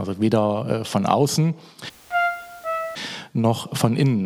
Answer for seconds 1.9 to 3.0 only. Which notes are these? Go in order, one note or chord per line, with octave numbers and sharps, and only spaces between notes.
F5
E5